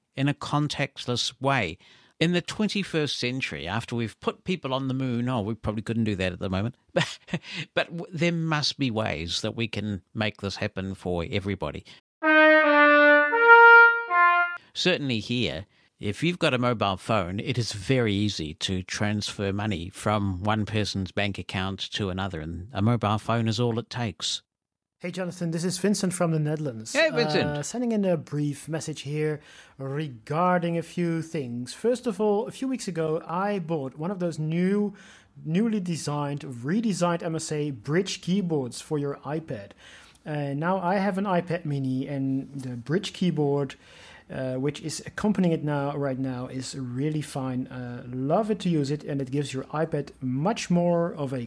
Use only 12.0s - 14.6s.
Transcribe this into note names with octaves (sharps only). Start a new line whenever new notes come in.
D#4
D4
A#4
F4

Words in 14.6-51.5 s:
Certainly here, if you've got a mobile phone, it is very easy to transfer money from one person's bank account to another, and a mobile phone is all it takes. Hey, Jonathan, this is Vincent from the Netherlands. Hey, Vincent. Uh, sending in a brief message here regarding a few things. First of all, a few weeks ago, I bought one of those new, newly designed, redesigned MSA Brydge keyboards for your iPad. Uh, now I have an iPad mini, and the Brydge keyboard. Uh, which is accompanying it now right now is really fine. Uh, love it to use it, and it gives your iPad much more of a